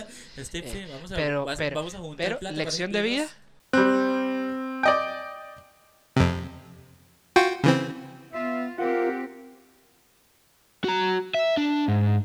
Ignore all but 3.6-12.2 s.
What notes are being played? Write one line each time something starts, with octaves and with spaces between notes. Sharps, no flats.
G3 C4 F#6
D5 D#5 G5
F2 C3
F4 F#4 G5
C#3 E3 C4
B3 F4 E5
C4 F4 G4 A#4 F#5
F#4 A#5
E5
D4
G#2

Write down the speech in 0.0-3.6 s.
Steve, sí, vamos a, Eh, pero- vas- pero- vamos a juntar Pero, plata lección de vida,